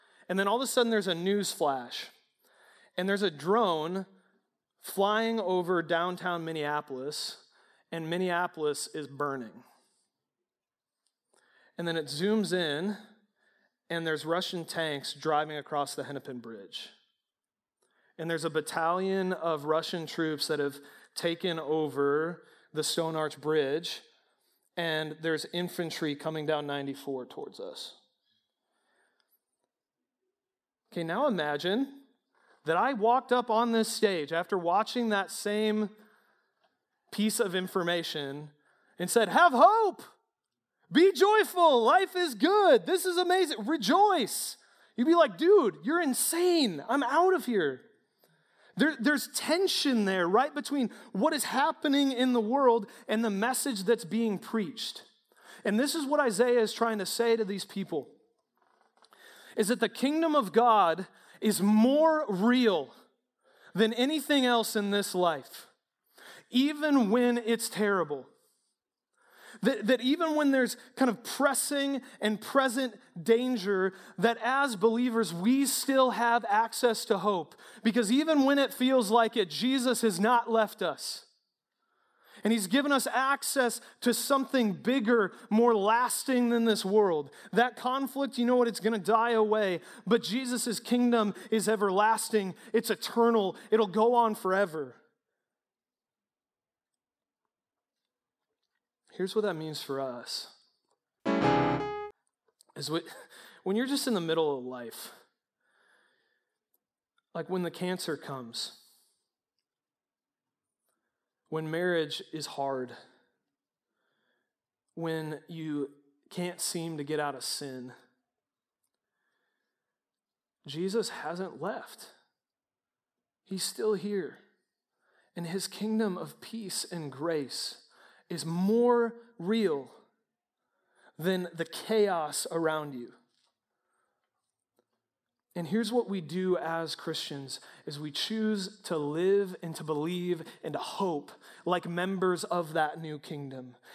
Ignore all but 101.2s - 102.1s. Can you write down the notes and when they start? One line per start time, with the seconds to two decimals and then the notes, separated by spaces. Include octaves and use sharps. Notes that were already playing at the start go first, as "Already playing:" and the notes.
101.26 G3 A3 C#4 E4
101.41 C#2 C3 E3 D4 G#4 G#5
101.80 G#4